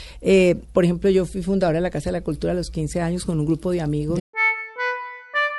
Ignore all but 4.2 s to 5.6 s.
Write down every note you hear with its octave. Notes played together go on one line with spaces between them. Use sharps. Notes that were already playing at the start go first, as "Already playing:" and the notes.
A4
B4
D5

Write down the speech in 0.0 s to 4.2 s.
Eh, por ejemplo, yo fui fundadora de la Casa de la Cultura a los 15 años con un grupo de amigos.